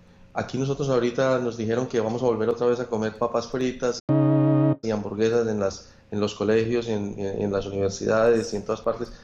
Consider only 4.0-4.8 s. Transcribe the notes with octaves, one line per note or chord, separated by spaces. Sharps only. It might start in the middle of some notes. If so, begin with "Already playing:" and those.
C#3 D#4